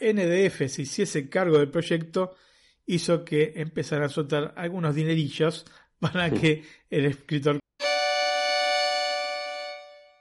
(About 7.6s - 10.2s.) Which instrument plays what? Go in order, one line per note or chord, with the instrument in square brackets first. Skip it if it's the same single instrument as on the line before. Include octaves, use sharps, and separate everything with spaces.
[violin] D5 F#5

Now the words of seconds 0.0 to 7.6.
NDF se hiciese cargo del proyecto hizo que empezara a soltar algunos dinerillos para que el escritor